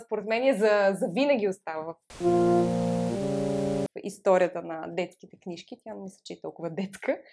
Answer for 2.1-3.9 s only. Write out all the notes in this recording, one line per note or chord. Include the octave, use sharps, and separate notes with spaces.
A#2 F3 F4
C#3 G3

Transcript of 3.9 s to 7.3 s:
историята на детските книжки. Тя не мисля, че е толкова детска.